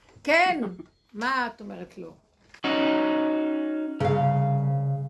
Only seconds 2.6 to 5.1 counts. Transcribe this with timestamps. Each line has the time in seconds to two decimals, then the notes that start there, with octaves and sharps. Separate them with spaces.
2.64 C#4 D#4 F#4
4.00 C2 C#3 F5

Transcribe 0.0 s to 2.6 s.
כן, מה את אומרת לא?